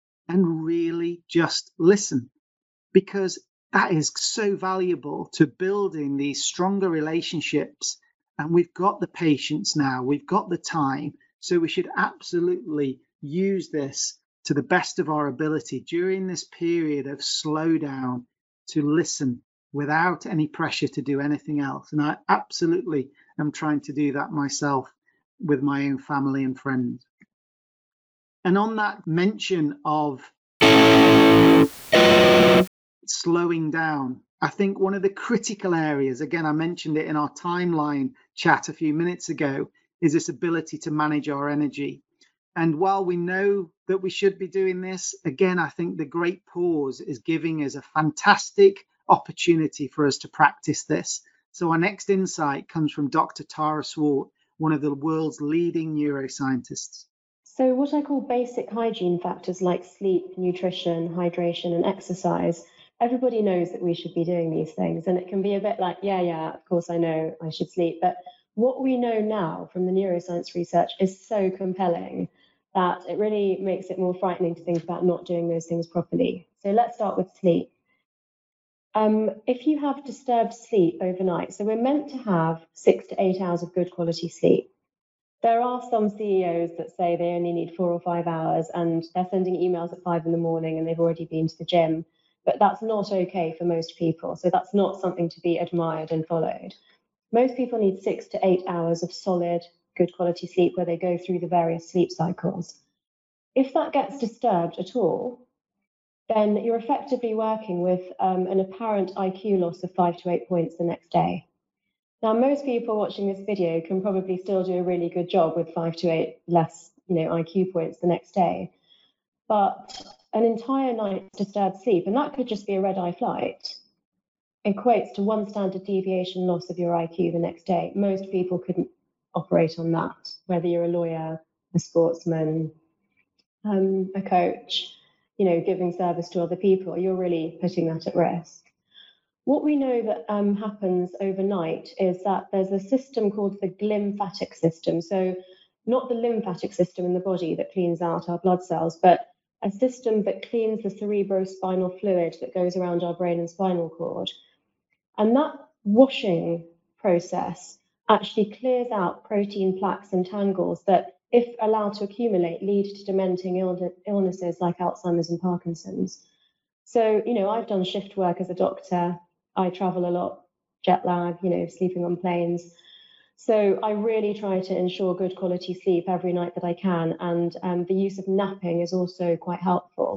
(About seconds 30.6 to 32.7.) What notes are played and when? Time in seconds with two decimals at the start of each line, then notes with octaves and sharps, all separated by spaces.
30.62 C#4 E4 A4
31.93 F#3 F4 B4 D#5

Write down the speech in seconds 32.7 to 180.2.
slowing down, I think one of the critical areas, again, I mentioned it in our timeline chat a few minutes ago, is this ability to manage our energy. And while we know that we should be doing this, again, I think the great pause is giving us a fantastic opportunity for us to practice this. So, our next insight comes from Dr. Tara Swart, one of the world's leading neuroscientists. So, what I call basic hygiene factors like sleep, nutrition, hydration, and exercise everybody knows that we should be doing these things. And it can be a bit like, yeah, yeah, of course I know I should sleep. But what we know now from the neuroscience research is so compelling that it really makes it more frightening to think about not doing those things properly. So let's start with sleep. Um, if you have disturbed sleep overnight, so we're meant to have six to eight hours of good quality sleep. There are some CEOs that say they only need four or five hours and they're sending emails at five in the morning and they've already been to the gym but that's not okay for most people. So that's not something to be admired and followed. Most people need six to eight hours of solid, good quality sleep where they go through the various sleep cycles. If that gets disturbed at all, then you're effectively working with um, an apparent IQ loss of five to eight points the next day. Now, most people watching this video can probably still do a really good job with five to eight less, you know, IQ points the next day. But an entire night's disturbed sleep, and that could just be a red eye flight, equates to one standard deviation loss of your IQ the next day. Most people couldn't operate on that, whether you're a lawyer, a sportsman, um, a coach, you know, giving service to other people, you're really putting that at risk. What we know that um, happens overnight is that there's a system called the glymphatic system. So, not the lymphatic system in the body that cleans out our blood cells, but a system that cleans the cerebrospinal fluid that goes around our brain and spinal cord. And that washing process actually clears out protein plaques and tangles that, if allowed to accumulate, lead to dementing Ill- illnesses like Alzheimer's and Parkinson's. So, you know, I've done shift work as a doctor. I travel a lot, jet lag, you know, sleeping on planes. So I really try to ensure good quality sleep every night that I can. And um, the use of napping is also quite helpful.